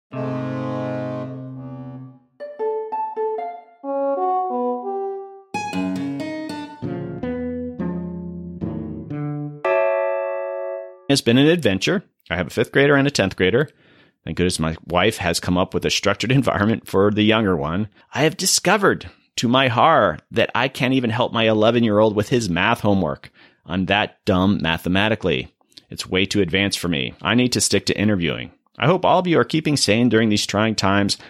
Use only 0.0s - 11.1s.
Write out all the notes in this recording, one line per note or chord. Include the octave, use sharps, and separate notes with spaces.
G#2 C3 G#3 A3
E2
D5
A4
A5
A4
F5
C#4
F#4
B3
G4
G#5
F#2
C#3
D#4
D4
D1 A#2 C#3 F3
E2 B3
E2 F3 G#3 C#4
E2 A2 D#3 F#3
D3
F#4 C#5 E5 A5 D6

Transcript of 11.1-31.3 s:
has been an adventure. I have a fifth grader and a 10th grader. Thank goodness my wife has come up with a structured environment for the younger one. I have discovered to my horror that I can't even help my 11 year old with his math homework. I'm that dumb mathematically. It's way too advanced for me. I need to stick to interviewing. I hope all of you are keeping sane during these trying times.